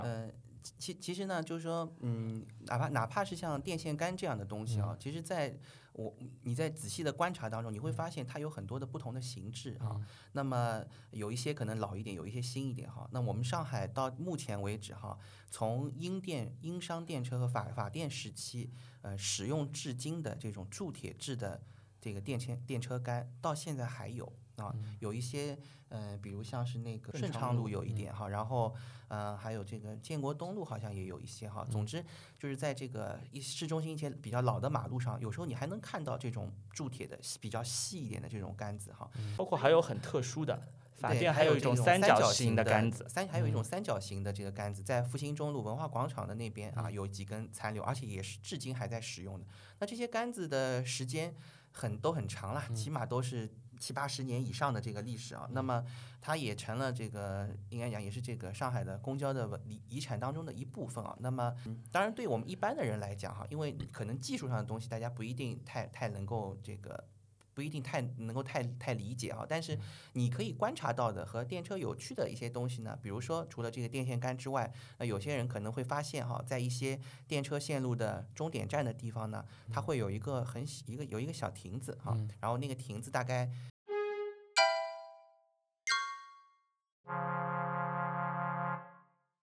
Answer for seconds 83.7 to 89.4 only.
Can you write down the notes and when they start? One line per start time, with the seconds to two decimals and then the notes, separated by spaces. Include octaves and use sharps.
83.89 G#4
84.56 E5 G5 B5 F6 G6 D7
85.87 C#6 F6 G6 A#6 C7
87.07 C#3 F3